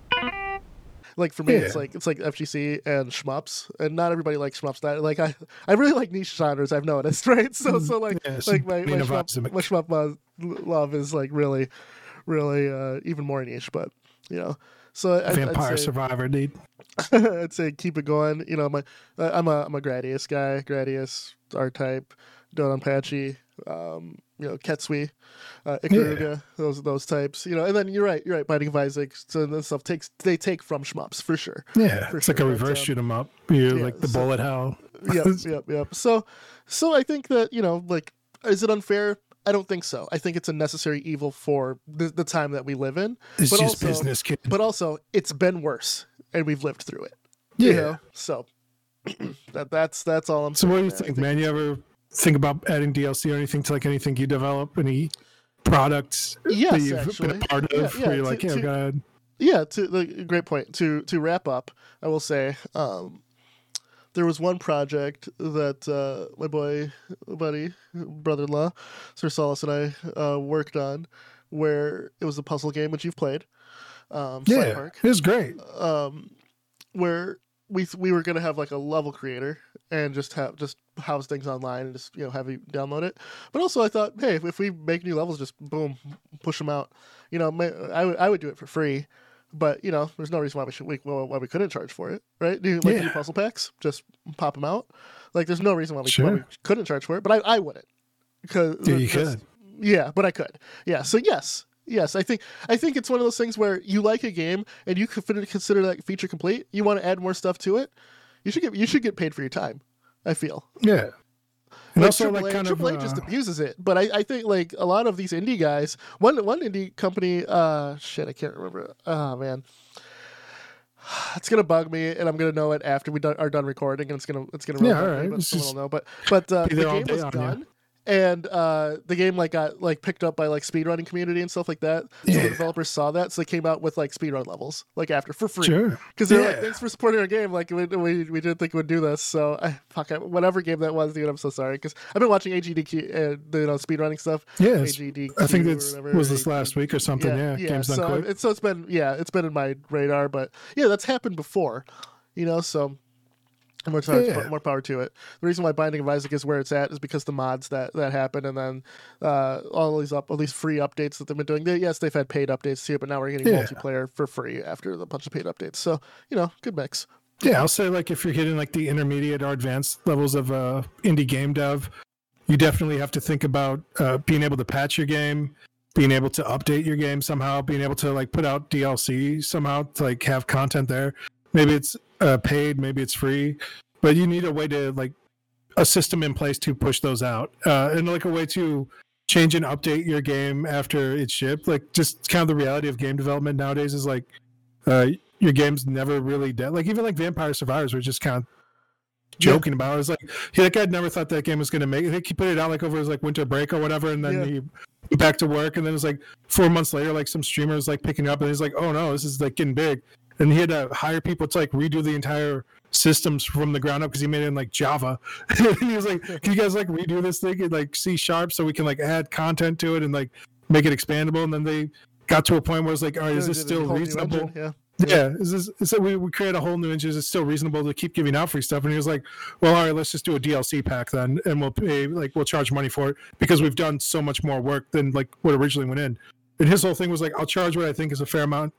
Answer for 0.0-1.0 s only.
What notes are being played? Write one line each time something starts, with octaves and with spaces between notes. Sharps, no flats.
B4
F4
B3
F4
G4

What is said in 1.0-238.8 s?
Like for me, it's like it's like FGC and shmups, and not everybody likes shmups. That like I I really like niche genres. I've noticed, right? So so like Yeah, like my my shmup, my shmup love is like really really uh, even more niche, but you know. So I, I'd Vampire say- Survivor, dude. I'd say keep it going. You know, my uh, I'm a I'm a Gradius guy. Gradius, R type, Donpachi, um, you know, Ketsui, uh, Ikaruga, those those types. You know, and then you're right, you're right. Binding of Isaac, so this stuff takes they take from shmups for sure. Yeah, For it's like a sure, but, reverse shoot 'em up. You yeah, like the so- bullet hell. yep, yep, yep. So, so I think that you know, like, is it unfair? I don't think so. I think it's a necessary evil for the, the time that we live in. It's but just also, business, kid. But also, it's been worse, and we've lived through it. yeah. You know? So that that's that's all I'm. So what do you think, man? You ever think about adding DLC or anything to like anything you develop? Any products Yes, that you've actually. been a part of Yeah, yeah, where you're to- like, yeah, to- go ahead. Yeah, to the great point. To to wrap up, I will say um, there was one project that uh, my boy, buddy, brother-in-law, Sir Solace, and I uh, worked on, where it was a puzzle game which you've played. Um, Yeah, Park, it was great. where we we were gonna have like a level creator and just have just house things online and just you know have you download it. But also I thought, hey, if, if we make new levels, just boom, push them out. You know, ma- I would I would do it for free, but you know, there's no reason why we should we, why we couldn't charge for it, right? Do you like Yeah. do puzzle packs? Just pop them out. Like, there's no reason why we, why we couldn't charge for it, but I, I wouldn't because Yeah, you could. Yeah, but I could. Yeah, so yes, yes, I think I think it's one of those things where you like a game and you consider consider that feature complete. You want to add more stuff to it. You should get you should get paid for your time. I feel. Yeah. And Like also, AAA, like, kind of. AAA just uh, abuses it, but I, I think like a lot of these indie guys, one one indie company, uh, shit, I can't remember. Oh man, it's gonna bug me, and I'm gonna know it after we done, are done recording, and it's gonna it's gonna Yeah, really bug alright. me, but just will know. But but uh, the game was done. And uh, the game like got like picked up by like speedrunning community and stuff like that. So Yeah. the developers saw that, so they came out with like speedrun levels like after for free. Sure. Because they're like, thanks for supporting our game. Like we, we, we didn't think we'd do this. So I, fuck I, whatever game that was, dude. I'm so sorry because I've been watching AGDQ, uh, you know, speedrunning stuff. Yeah, AGDQ. I think it was this last week or something. Yeah, games done so quick. it's, so it's been yeah, it's been in my radar, but yeah, that's happened before, you know. So more, power, Yeah. more power to it. The reason why Binding of Isaac is where it's at is because the mods that that happen, and then uh, all these up, all these free updates that they've been doing. They, yes, they've had paid updates too, but now we're getting Yeah. multiplayer for free after the bunch of paid updates. So you know, good mix. Yeah, I'll say like if you're hitting like the intermediate or advanced levels of uh, indie game dev, you definitely have to think about uh, being able to patch your game, being able to update your game somehow, being able to like put out DLC somehow to like have content there. Maybe it's uh, paid, maybe it's free, but you need a way to like a system in place to push those out, uh, and like a way to change and update your game after it's shipped. Like just kind of the reality of game development nowadays is like uh, your game's never really dead. Like even like Vampire Survivors, we're just kind of joking about. It was like he that guy never thought that game was going to make. it. I think he put it out like over his like winter break or whatever, and then Yeah. he went back to work, and then it's like four months later, like some streamers like picking up, and he's like, "Oh no, this is like getting big," and he had to hire people to like redo the entire systems from the ground up because he made it in like Java. he was like, "Can you guys like redo this thing in like C sharp so we can like add content to it and like make it expandable?" And then they got to a point where it's like, "All right, is this still reasonable?" engine, Yeah. Yeah, is this is that we, we create a whole new engine? Is it still reasonable to keep giving out free stuff? And he was like, "Well, all right, let's just do a DLC pack then, and we'll pay like we'll charge money for it because we've done so much more work than like what originally went in." And his whole thing was like, "I'll charge what I think is a fair amount